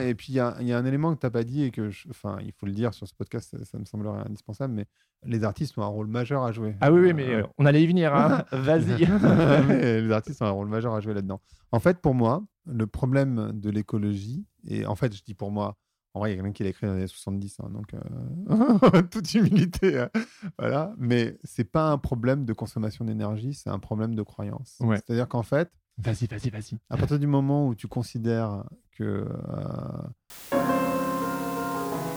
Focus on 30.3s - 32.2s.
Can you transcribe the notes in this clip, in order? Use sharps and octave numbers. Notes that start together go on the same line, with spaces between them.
C#2 C#3 F3 C4 C#5
C5
C5
A#4
A#4
G#4
C#3 E3 G#4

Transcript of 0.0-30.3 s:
Et puis, il y a, il y a un élément que tu n'as pas dit et que, je- enfin, il faut le dire sur ce podcast, ça, ça me semblerait indispensable, mais les artistes ont un rôle majeur à jouer. Ah oui, oui, mais Euh, euh, on allait y venir. hein. Vas-y. Les artistes ont un rôle majeur à jouer là-dedans. En fait, pour moi, le problème de l'écologie, et en fait, je dis pour moi, En vrai, il y a quelqu'un qui l'a écrit dans les années 70, hein, donc euh, toute humilité. hein. voilà. Mais c'est pas un problème de consommation d'énergie, c'est un problème de croyance. Ouais. C'est-à-dire qu'en fait, Vas-y, vas-y, vas-y. à partir du moment où tu considères que euh,